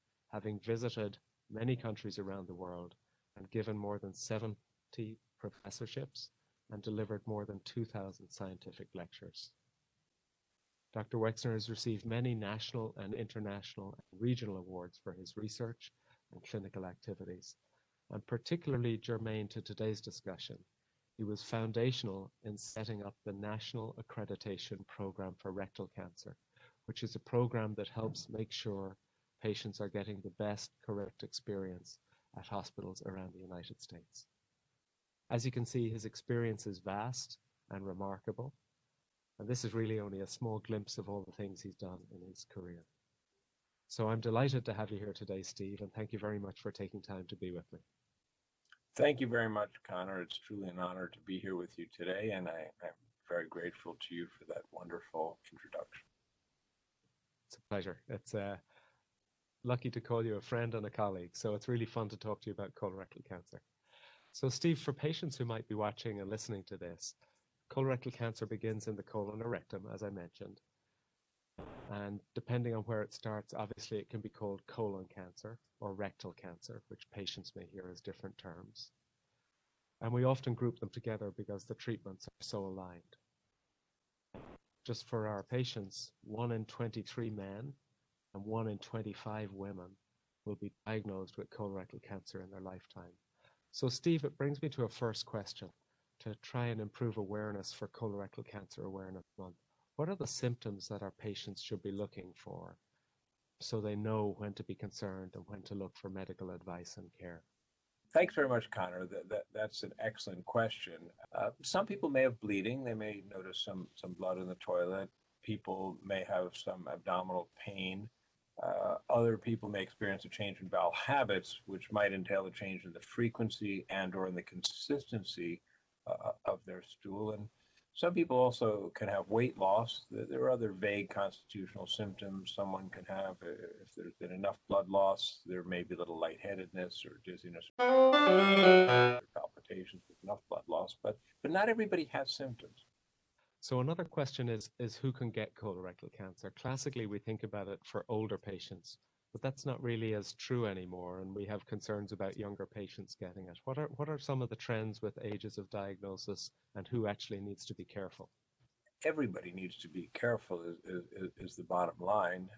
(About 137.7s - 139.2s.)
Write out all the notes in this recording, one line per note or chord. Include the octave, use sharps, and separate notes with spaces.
B3
C4
D4
F#3
G3
G3
F#3
B2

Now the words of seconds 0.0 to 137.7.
having visited many countries around the world and given more than 70 professorships and delivered more than 2,000 scientific lectures. Dr. Wexner has received many national and international and regional awards for his research and clinical activities, and particularly germane to today's discussion, he was foundational in setting up the National Accreditation Program for Rectal Cancer, which is a program that helps make sure patients are getting the best correct experience at hospitals around the United States. As you can see, his experience is vast and remarkable, and this is really only a small glimpse of all the things he's done in his career. So I'm delighted to have you here today, Steve, and thank you very much for taking time to be with me. Thank you very much, Conor. It's truly an honor to be here with you today, and I, am very grateful to you for that wonderful introduction. It's a pleasure. It's uh, lucky to call you a friend and a colleague, so it's really fun to talk to you about colorectal cancer. So, Steve, for patients who might be watching and listening to this, Colorectal cancer begins in the colon or rectum, as I mentioned. And depending on where it starts, obviously it can be called colon cancer or rectal cancer, which patients may hear as different terms. And we often group them together because the treatments are so aligned. Just for our patients, 1 in 23 men and 1 in 25 women will be diagnosed with colorectal cancer in their lifetime. So, Steve, it brings me to a first question to try and improve awareness for Colorectal Cancer Awareness Month, what are the symptoms that our patients should be looking for so they know when to be concerned and when to look for medical advice and care? Thanks very much, Conor. That, that, that's an excellent question. Uh, some people may have bleeding. They may notice some, some blood in the toilet. People may have some abdominal pain. Uh, other people may experience a change in bowel habits, which might entail a change in the frequency and or in the consistency uh, of their stool. And Some people also can have weight loss. There are other vague constitutional symptoms someone can have. Uh, if there's been enough blood loss, there may be a little lightheadedness or dizziness